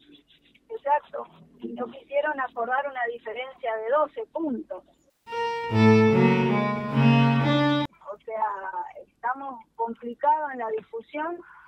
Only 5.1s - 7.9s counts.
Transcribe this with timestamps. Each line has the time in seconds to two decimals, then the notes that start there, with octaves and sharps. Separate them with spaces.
5.29 A#4
5.70 A2 A4
6.10 C#3 F#3 A#3
6.47 G#3
6.90 C#3 A#3
7.42 D4